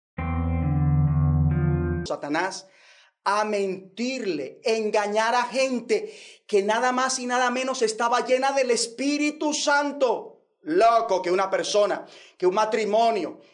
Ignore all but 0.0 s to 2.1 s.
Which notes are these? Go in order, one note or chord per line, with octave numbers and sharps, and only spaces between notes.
E2 C4
D3
E2
F3